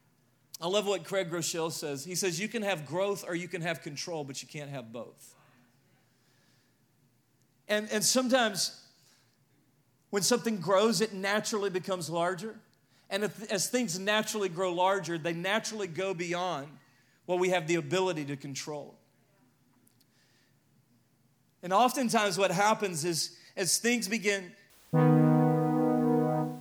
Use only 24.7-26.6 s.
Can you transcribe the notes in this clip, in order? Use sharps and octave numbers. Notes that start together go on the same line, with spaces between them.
D#3 B3